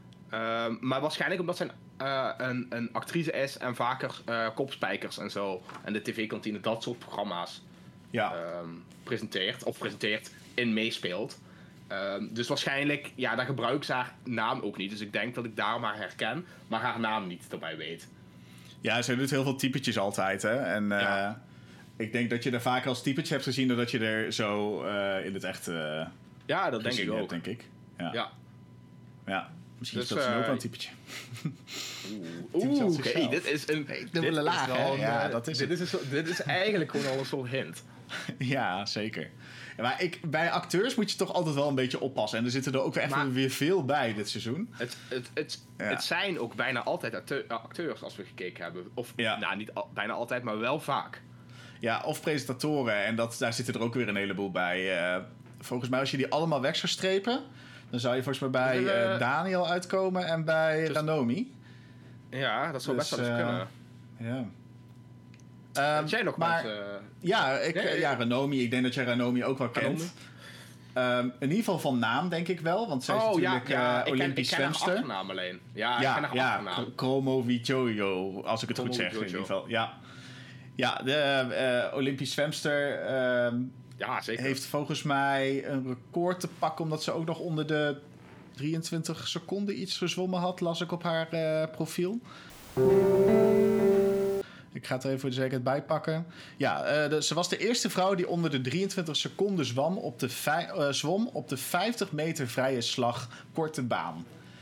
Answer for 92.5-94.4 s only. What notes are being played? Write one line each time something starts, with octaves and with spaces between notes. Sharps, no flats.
C3
F#3
G3
G3
G3
A3
G3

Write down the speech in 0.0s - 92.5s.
Um, maar waarschijnlijk omdat zij uh, een, een, actrice is en vaker uh, kopspijkers en zo. En de tv-kantine dat soort programma's ja. presenteert. Of presenteert in meespeelt. Um, dus waarschijnlijk, ja, daar gebruikt ze haar naam ook niet. Dus ik denk dat ik daar maar herken, maar haar naam niet erbij weet. Ja, ze doet heel veel typetjes altijd, hè. En uh, ja. ik denk dat je er vaker als typetje hebt gezien... dan dat je er zo uh, in het echt Ja, dat denk ik ook. Hebt, denk ik. Ja. ja. ja. Misschien dus, is dat uh, ook wel een typetje. Oeh, oké. Okay. Dit is een... Dubbele laag? Ja, dat is dit, is dit is eigenlijk gewoon al een soort hint. ja, zeker. Ja, maar ik, bij acteurs moet je toch altijd wel een beetje oppassen. En er zitten er ook echt maar, weer veel bij dit seizoen. Het, het, het, ja. het zijn ook bijna altijd acteurs als we gekeken hebben. Of ja. nou, niet al, bijna altijd, maar wel vaak. Ja, of presentatoren. En dat, daar zitten er ook weer een heleboel bij. Uh, volgens mij als je die allemaal weg zou strepen... Dan zou je volgens mij bij uh, Daniel uitkomen en bij dus, Ranomi. Ja, dat zou dus, best wel eens uh, kunnen. Ja. Um, jij nog maar, mensen, ja, ik, nee, ja, Ranomi. Ik denk dat jij Ranomi ook wel kent. Um, in ieder geval van naam, denk ik wel. Want zij is oh, natuurlijk ja, ja. Uh, Olympisch zwemster. Ik ken haar alleen. Ja, ja, ik ken haar ja. Chromo als ik het goed zeg. In ieder geval. Ja, ja de uh, Olympisch zwemster... Uh, ja, zeker. Heeft volgens mij een record te pakken, omdat ze ook nog onder de 23 seconden iets gezwommen had, las ik op haar uh, profiel.